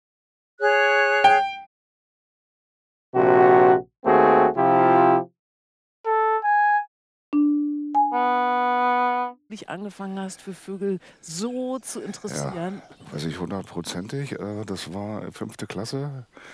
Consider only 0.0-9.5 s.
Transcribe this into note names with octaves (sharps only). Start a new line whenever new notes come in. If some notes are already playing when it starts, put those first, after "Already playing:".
G#4 C#5 F#6
G5
A#1 C3 F#4
D#2 A3 C4 F#4 G#4
C3 F3 E4 F4 G4
A4
G#5
D4
G#5
B3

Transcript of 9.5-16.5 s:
dich angefangen hast, für Vögel so zu interessieren? Ja, weiß ich hundertprozentig. Äh, das war fünfte Klasse,